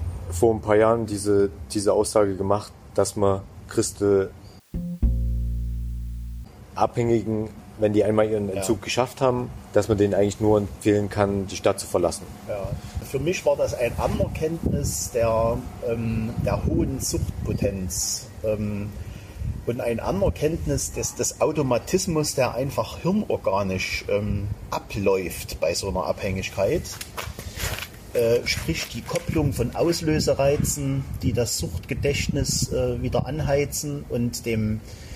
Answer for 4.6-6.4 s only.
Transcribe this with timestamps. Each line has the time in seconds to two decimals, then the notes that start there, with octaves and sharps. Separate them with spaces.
4.74 F3
5.03 A#1